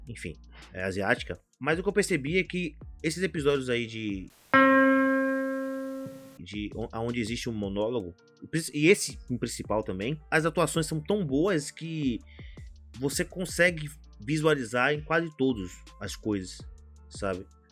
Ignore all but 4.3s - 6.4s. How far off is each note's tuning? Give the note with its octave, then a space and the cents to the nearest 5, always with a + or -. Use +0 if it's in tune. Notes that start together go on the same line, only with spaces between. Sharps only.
C4 +35